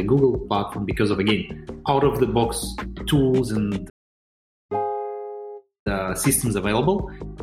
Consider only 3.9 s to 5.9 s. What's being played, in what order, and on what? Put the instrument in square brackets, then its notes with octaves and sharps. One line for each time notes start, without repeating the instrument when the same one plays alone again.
[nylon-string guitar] G#4 C5 F5 G#5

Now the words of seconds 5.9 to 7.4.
uh, systems available.